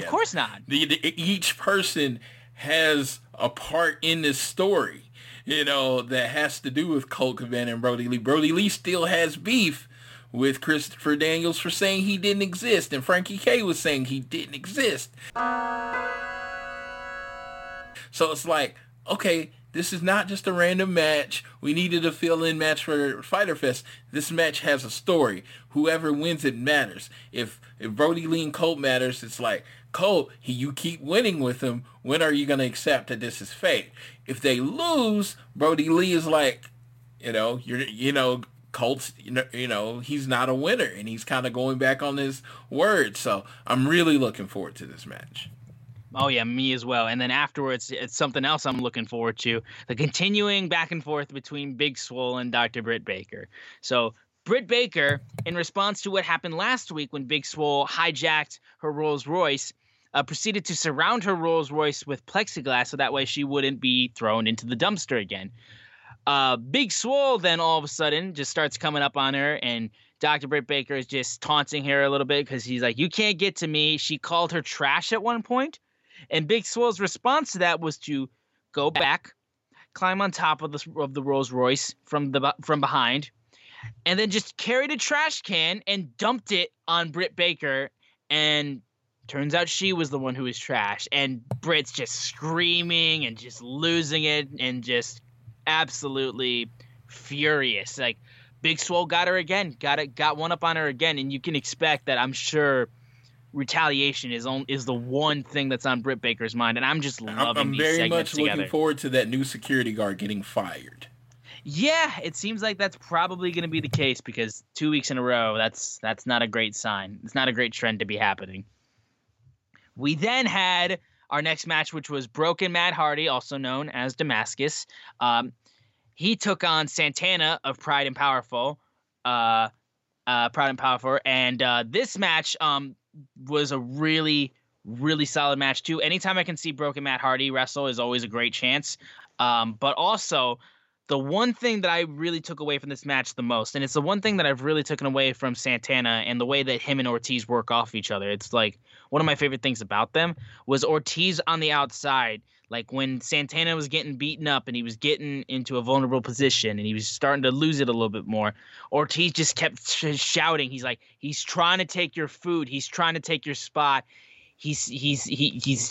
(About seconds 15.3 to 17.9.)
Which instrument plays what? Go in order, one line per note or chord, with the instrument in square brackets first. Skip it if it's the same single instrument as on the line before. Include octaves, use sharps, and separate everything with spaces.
[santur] A#3 B3 [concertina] C#5 E6 F#6
[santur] B4 F5